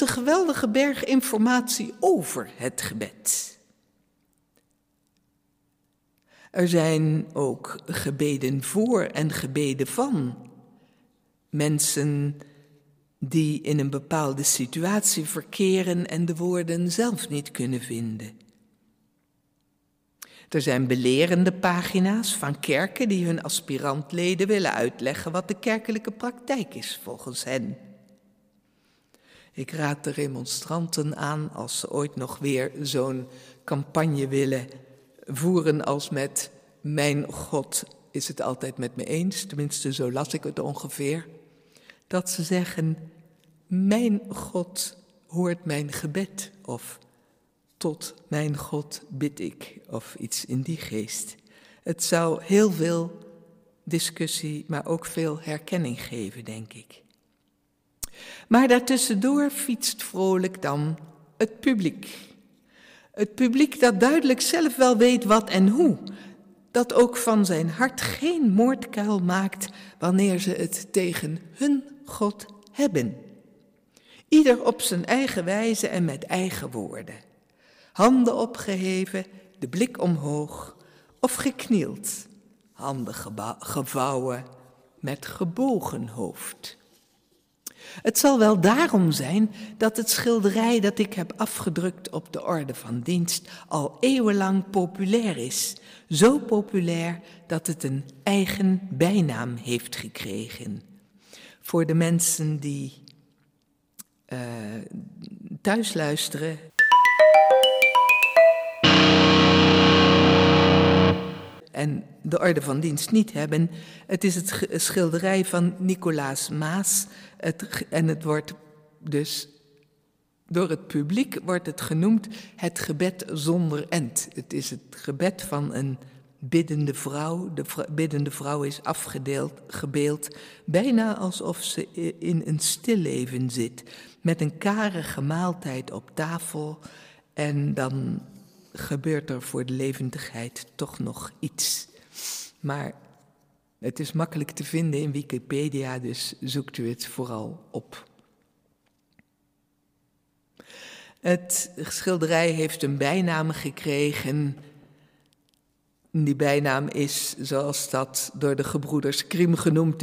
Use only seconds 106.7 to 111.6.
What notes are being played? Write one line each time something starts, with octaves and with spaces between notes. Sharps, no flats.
A6
B5
B6
D#5
G5
C5
F#7
D7
B5
D#7
E7
E5
F#2 D#3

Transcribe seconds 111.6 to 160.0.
en de orde van dienst niet hebben. Het is het schilderij van Nicolaas Maas. Het, en het wordt dus door het publiek wordt het genoemd het gebed zonder end. Het is het gebed van een biddende vrouw. De biddende vrouw is afgedeeld, gebeeld, bijna alsof ze in een stilleven zit. Met een karige maaltijd op tafel. En dan gebeurt er voor de levendigheid toch nog iets. Maar het is makkelijk te vinden in Wikipedia, dus zoekt u het vooral op. Het schilderij heeft een bijnaam gekregen. Die bijnaam is, zoals dat door de gebroeders Krim genoemd